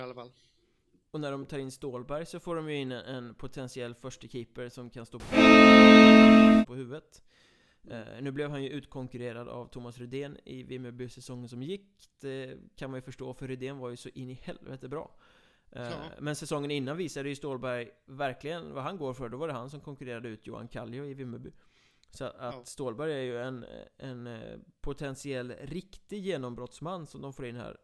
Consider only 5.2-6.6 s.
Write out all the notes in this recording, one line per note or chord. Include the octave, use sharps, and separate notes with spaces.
A3 C4 D#4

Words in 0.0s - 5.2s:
alla fall. Och när de tar in Stålberg så får de ju in en potentiell första keeper som kan stå